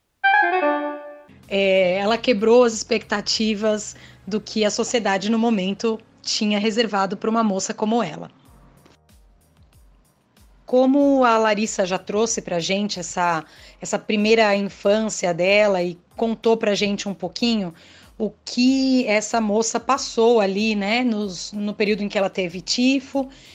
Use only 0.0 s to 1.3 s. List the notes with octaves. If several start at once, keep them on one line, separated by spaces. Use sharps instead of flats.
G5
G#5
F4
F#4
D4